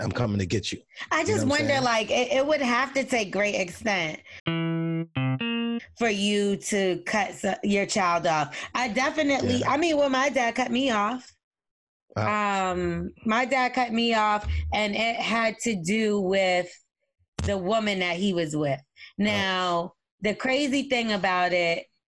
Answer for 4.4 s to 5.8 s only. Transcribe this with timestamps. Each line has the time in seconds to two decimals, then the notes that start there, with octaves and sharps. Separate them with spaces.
4.47 E3
5.17 C3
5.41 A#3